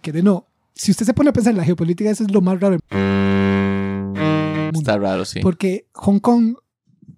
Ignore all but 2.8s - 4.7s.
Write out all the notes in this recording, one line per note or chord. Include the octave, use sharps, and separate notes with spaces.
G2
D#3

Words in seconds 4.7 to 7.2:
mundo. Está raro, sí. Porque Hong Kong,